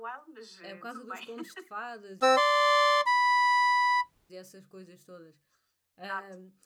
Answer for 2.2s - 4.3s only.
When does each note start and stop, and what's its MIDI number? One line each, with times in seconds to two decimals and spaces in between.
2.22 2.36 60
2.22 2.36 88
2.37 3.01 74
2.37 3.01 84
3.06 4.00 83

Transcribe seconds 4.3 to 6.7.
e essas coisas todas. Uh,